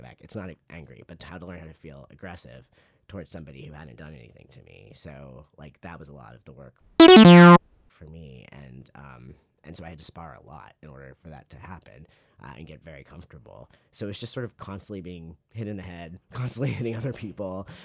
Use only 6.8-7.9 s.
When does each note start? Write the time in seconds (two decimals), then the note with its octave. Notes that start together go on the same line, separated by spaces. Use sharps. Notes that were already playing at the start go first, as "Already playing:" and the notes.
7.00 E4
7.08 F#4
7.16 A3
7.25 F3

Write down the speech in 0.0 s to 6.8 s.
back. It's not angry, but how to learn how to feel aggressive towards somebody who hadn't done anything to me. So like that was a lot of the work